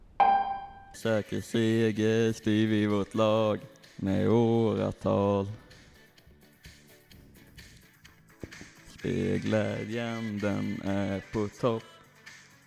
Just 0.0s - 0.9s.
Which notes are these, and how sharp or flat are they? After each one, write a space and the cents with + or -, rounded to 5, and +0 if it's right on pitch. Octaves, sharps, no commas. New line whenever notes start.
G5 +10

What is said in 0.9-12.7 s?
säker seger styr vi vårt lag med åratal. Spelglädjen den är på topp.